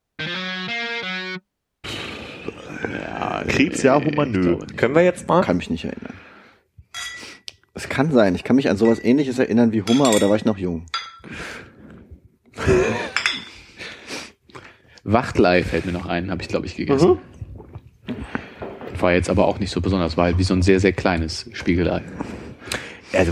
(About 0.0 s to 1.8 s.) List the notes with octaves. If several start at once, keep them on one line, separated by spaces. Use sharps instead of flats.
D#3
F3
F#3
A#3
F#3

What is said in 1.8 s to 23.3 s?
ja, Krebs ja, Hummer ich nö. Können wir jetzt mal? Kann mich nicht erinnern. Es kann sein. Ich kann mich an sowas ähnliches erinnern wie Hummer, aber da war ich noch jung. Wachtlei fällt mir noch ein, habe ich glaube ich gegessen. War jetzt aber auch nicht so besonders, war halt wie so ein sehr, sehr kleines Spiegelei. Also